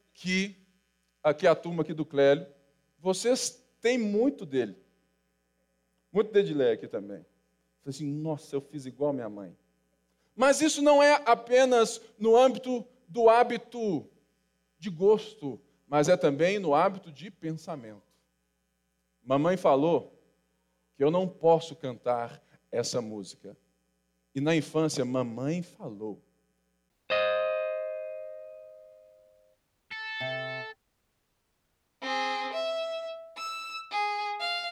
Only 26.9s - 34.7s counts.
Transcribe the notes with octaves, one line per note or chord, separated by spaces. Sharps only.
C5 D#5
A4
C3
C4 G#4
E5
E6
G#4
F5